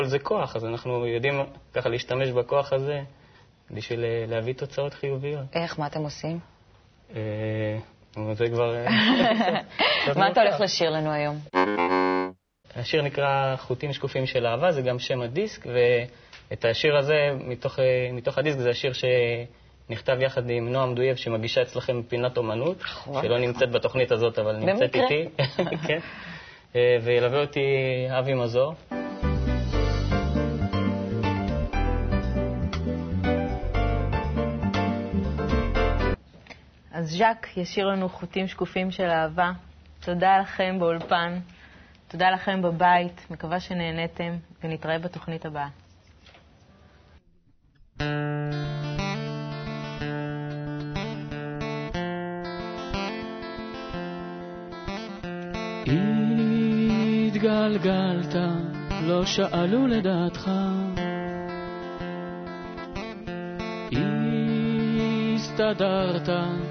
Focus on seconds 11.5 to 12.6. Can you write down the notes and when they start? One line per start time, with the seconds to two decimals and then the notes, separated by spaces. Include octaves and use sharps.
11.55 F#2
11.66 G#2
11.77 F2
11.88 F#2